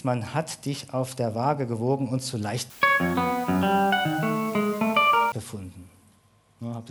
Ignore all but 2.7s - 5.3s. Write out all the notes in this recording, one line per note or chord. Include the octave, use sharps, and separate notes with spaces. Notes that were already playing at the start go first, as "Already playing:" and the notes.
C#5
F2
B3
F#2
G3
F#5
D#3
A3
G#3
A3
D5
A#4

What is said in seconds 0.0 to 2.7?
man hat dich auf der Waage gewogen und zu leicht